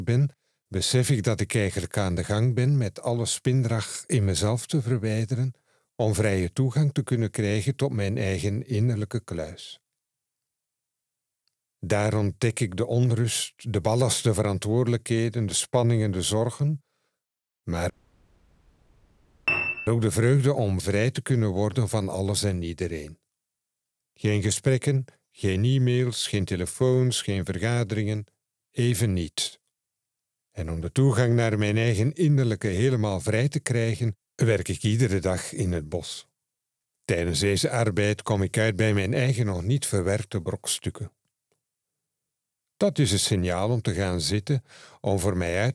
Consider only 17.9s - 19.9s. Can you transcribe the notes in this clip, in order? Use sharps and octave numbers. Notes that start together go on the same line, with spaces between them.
E7